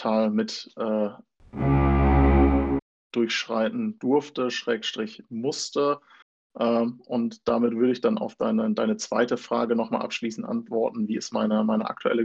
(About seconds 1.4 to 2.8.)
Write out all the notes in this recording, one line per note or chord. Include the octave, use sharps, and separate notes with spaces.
C#2